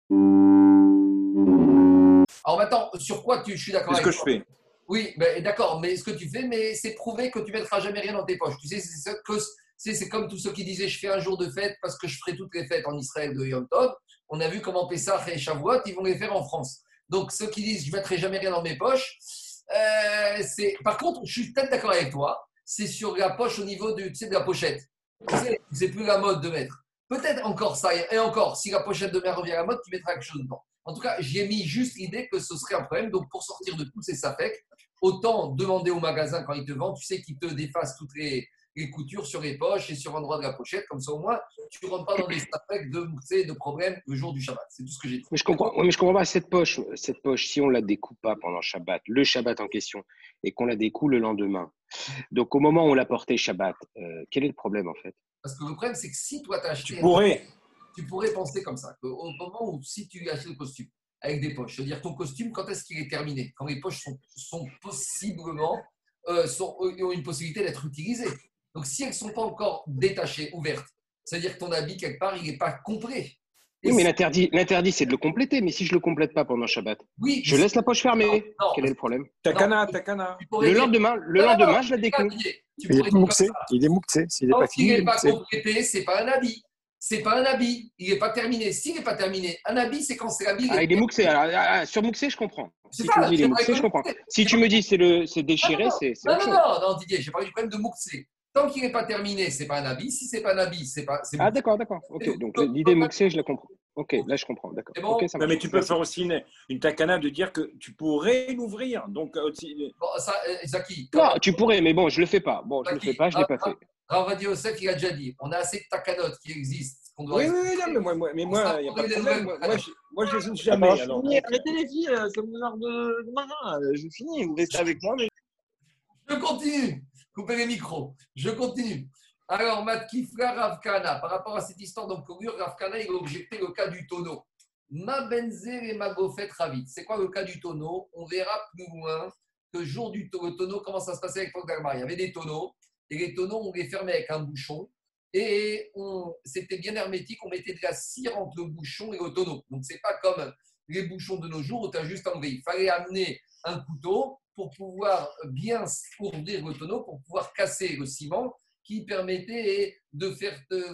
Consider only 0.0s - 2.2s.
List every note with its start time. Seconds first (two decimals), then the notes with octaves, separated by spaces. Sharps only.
0.11 G2
1.34 G2
1.45 F#2
1.57 E2
1.67 F#2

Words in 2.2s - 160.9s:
Alors maintenant, sur quoi tu, je suis d'accord avec ce que je fais. Oui, ben, d'accord, mais ce que tu fais, mais c'est prouvé que tu ne mettras jamais rien dans tes poches. Tu sais, c'est comme tous ceux qui disaient je fais un jour de fête parce que je ferai toutes les fêtes en Israël de Yom Tov. On a vu comment Pessah et Shavuot, ils vont les faire en France. Donc ceux qui disent je ne mettrai jamais rien dans mes poches, euh, c'est. Par contre, je suis peut-être d'accord avec toi. C'est sur la poche au niveau du, tu sais, de la pochette. C'est plus la mode de mettre. Peut-être encore ça. Et encore, si la pochette de mer revient à la mode, tu mettras quelque chose dedans. En tout cas, j'ai mis juste l'idée que ce serait un problème. Donc, pour sortir de tous ces SAPEC, autant demander au magasin quand il te vend, tu sais qu'il te défasse toutes les, coutures sur les poches et sur l'endroit de la pochette. Comme ça, au moins, tu ne rentres pas dans des attaques de, de problèmes le jour du Shabbat. C'est tout ce que j'ai dit. Mais je comprends, comprends pas cette poche. Cette poche, si on la découpe pas pendant Shabbat, le Shabbat en question, et qu'on la découpe le lendemain. Donc, au moment où on l'a porté Shabbat, euh, quel est le problème en fait? Parce que le problème, c'est que si toi, tu as acheté. Tu pourrais. Tu pourrais penser comme ça, qu'au moment où, si tu achètes le costume avec des poches, c'est-à-dire ton costume, quand est-ce qu'il est terminé? Quand les poches sont, sont possiblement euh, sont, ont une possibilité d'être utilisées. Donc, si elles ne sont pas encore détachées, ouvertes, c'est-à-dire que ton habit, quelque part, il n'est pas complet. Oui, mais l'interdit, l'interdit, c'est de le compléter. Mais si je ne le complète pas pendant Shabbat, oui, je laisse la poche fermée. Quel est le problème? Takana, takana. Le lendemain, le lendemain je la découpe. Il est mouxé. Il est mouxé. S'il n'est pas fini, il n'est pas complété, ce n'est pas un habit. C'est pas un habit, il n'est pas terminé. S'il n'est pas terminé, un habit, c'est quand c'est l'habit. Ah, il est mouxé. Alors, ah, ah, sur mouxé, je comprends. Si tu me dis il est mouxé, je comprends. Si tu me dis c'est le, c'est déchiré, c'est. Non, non, non, non, Didier, j'ai parlé du problème de mouxé. Tant qu'il n'est pas terminé, c'est pas un habit. Si c'est pas un habit, c'est pas. Ah d'accord, d'accord. Ok. Donc l'idée mouxée, je la comprends. Ok, là je comprends. D'accord. Bon, mais tu peux faire aussi une, une takana de dire que tu pourrais l'ouvrir. Donc aussi. Bon, ça, euh, Zaki. Non, tu pourrais, mais bon, je le fais pas. Bon, je le fais pas, je l'ai pas fait. Ravadi Yosef, il a déjà dit. On a assez de takanotes qui existent. oui, oui, oui, non, mais moi, moi, mais moi, il n'y a pas de problème. Moi, je, moi, je les ai jamais. Alors. Arrêtez les filles, c'est mon heure de marin. Je finis, vous restez avec moi. Mais... Je continue. Coupez les micros. Je continue. Alors, Matkifra Ravkana, par rapport à cette histoire d'encolure, Ravkana, il a objecté le cas du tonneau. Ma et ma gofet. C'est quoi le cas du tonneau? On verra plus loin que jour du tonneau, comment ça se passait avec Fogdalmar. Il y avait des tonneaux, et les tonneaux, on les fermait avec un bouchon, et c'était bien hermétique, on mettait de la cire entre le bouchon et le tonneau. Donc, c'est pas comme les bouchons de nos jours où tu as juste enlevé. Il fallait amener un couteau, pour pouvoir bien ouvrir le tonneau, pour pouvoir casser le ciment qui permettait de faire,